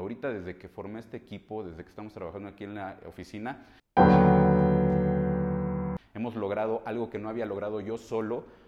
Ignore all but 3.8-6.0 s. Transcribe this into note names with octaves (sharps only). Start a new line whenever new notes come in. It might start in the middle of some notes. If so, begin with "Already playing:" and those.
D#2 D3 F#3 B3 G5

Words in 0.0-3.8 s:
Ahorita desde que formé este equipo, desde que estamos trabajando aquí en la oficina,